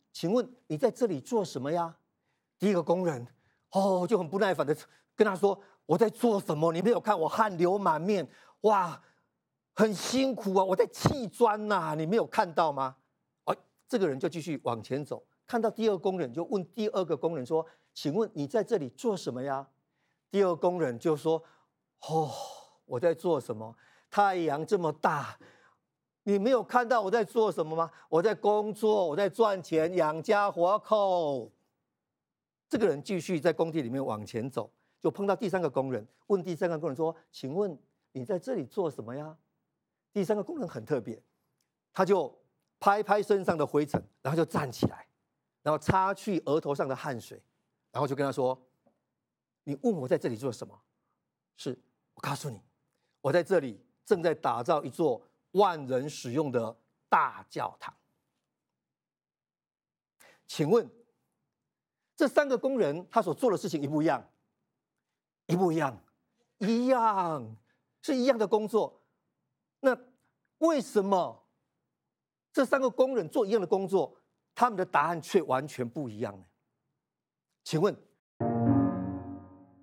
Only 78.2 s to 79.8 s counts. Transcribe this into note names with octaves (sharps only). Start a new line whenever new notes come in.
A#2
F#2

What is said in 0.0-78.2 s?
请问你在这里做什么呀？”第一个工人哦就很不耐烦的跟他说：“我在做什么？你没有看我汗流满面，哇！”很辛苦啊，我在砌砖呐，你没有看到吗？哎，这个人就继续往前走，看到第二工人，就问第二个工人说：“请问你在这里做什么呀？”第二工人就说：“哦，我在做什么？太阳这么大，你没有看到我在做什么吗？我在工作，我在赚钱养家活口。”这个人继续在工地里面往前走，就碰到第三个工人，问第三个工人说：“请问你在这里做什么呀？”第三个工人很特别，他就拍拍身上的灰尘，然后就站起来，然后擦去额头上的汗水，然后就跟他说：“你问我在这里做什么？是我告诉你，我在这里正在打造一座万人使用的大教堂。请问这三个工人他所做的事情一不一样？一不一样？一样，是一样的工作。那为什么？”这三个工人做一样的工作，他们的答案却完全不一样呢？请问，